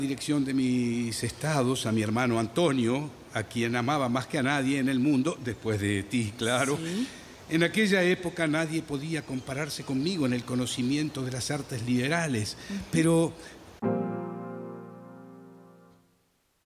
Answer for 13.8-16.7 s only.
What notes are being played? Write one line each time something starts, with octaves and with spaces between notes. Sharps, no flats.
A#2 F3 G3 A#3 C4